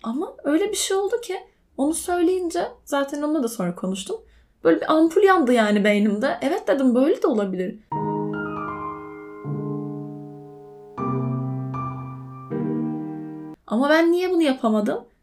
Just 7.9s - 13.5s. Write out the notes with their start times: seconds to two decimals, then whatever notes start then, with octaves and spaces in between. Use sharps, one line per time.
7.92 D#3 G#3 A#5
8.33 F6
8.45 D#6
8.56 D6
8.68 C6
9.44 D3 G#3
10.98 C3 G3 A#3 D6
11.74 D6
12.50 D#3 G3 A#3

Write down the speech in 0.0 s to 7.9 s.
Ama öyle bir şey oldu ki onu söyleyince zaten onunla da sonra konuştum. Böyle bir ampul yandı yani beynimde. Evet dedim böyle de olabilir.